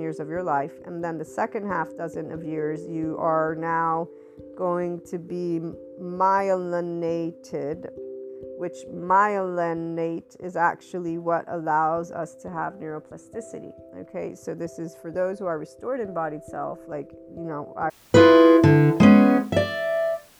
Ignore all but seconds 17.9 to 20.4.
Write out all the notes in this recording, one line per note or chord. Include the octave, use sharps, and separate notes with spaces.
E4 F4 G#4 B4
D3
G#3 B3 C#4
D5 E5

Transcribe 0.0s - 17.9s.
years of your life. And then the second half dozen of years, you are now going to be myelinated, which myelinate is actually what allows us to have neuroplasticity. Okay, so this is for those who are restored embodied self, like, you know, I